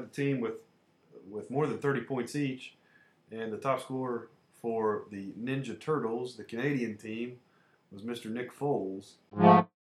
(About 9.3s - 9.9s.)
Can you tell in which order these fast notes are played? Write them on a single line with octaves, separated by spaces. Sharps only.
G#2 F3 A3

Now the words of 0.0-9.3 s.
the team with with more than 30 points each, and the top scorer for the Ninja Turtles, the Canadian team, was Mr. Nick Foles,